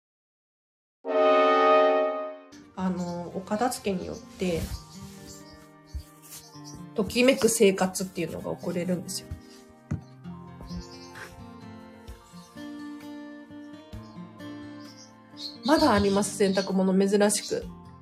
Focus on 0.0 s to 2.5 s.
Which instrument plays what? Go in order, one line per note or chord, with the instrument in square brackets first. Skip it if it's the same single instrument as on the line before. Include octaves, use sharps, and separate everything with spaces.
[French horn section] C4 C#4 F#4 A4 D#5